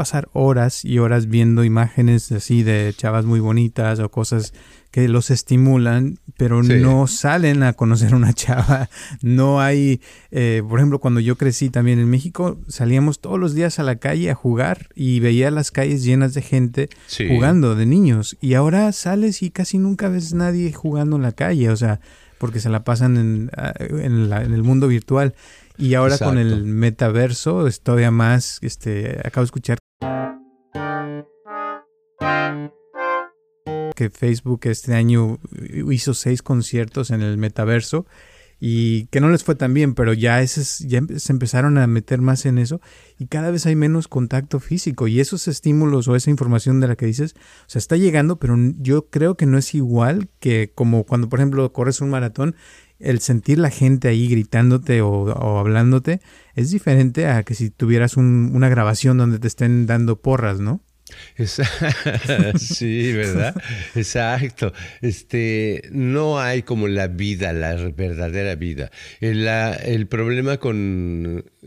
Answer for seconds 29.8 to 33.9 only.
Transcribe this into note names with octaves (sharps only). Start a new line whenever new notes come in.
C3 A#3 D#4 G#4
D3 D#4 A#4 D5 G5
G#3 D4 G#4
D3 C4 F4 C5 D#5 G5
D4 F4 C5 G5
D#3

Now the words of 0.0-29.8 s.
pasar horas y horas viendo imágenes así de chavas muy bonitas o cosas que los estimulan, pero no salen a conocer una chava. No hay, eh, por ejemplo, cuando yo crecí también en México, salíamos todos los días a la calle a jugar y veía las calles llenas de gente jugando, de niños. Y ahora sales y casi nunca ves nadie jugando en la calle, o sea, porque se la pasan en, ah, en, el mundo virtual. Y ahora con el metaverso es todavía más, este, acabo de escuchar